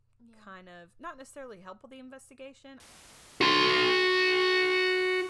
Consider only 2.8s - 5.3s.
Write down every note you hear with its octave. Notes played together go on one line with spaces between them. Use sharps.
F#4 C6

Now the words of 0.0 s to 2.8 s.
Yeah. kind of not necessarily help with the investigation.